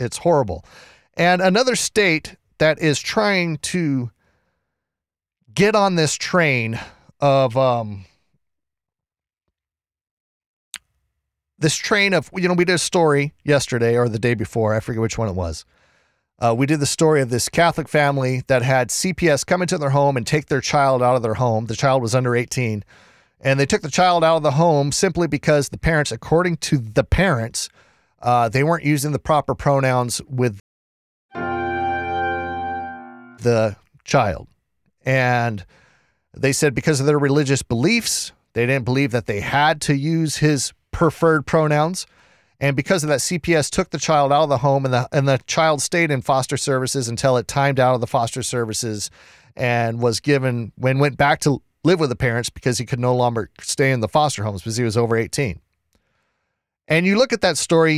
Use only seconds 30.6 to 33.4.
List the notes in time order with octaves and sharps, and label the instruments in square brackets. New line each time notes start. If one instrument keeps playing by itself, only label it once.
[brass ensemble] F2 [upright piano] B2 F4 [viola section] G5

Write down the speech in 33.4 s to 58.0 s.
the child. And they said because of their religious beliefs they didn't believe that they had to use his preferred pronouns and because of that, CPS took the child out of the home, and the and the child stayed in foster services until it timed out of the foster services, and was given when went back to live with the parents because he could no longer stay in the foster homes because he was over eighteen. And you look at that story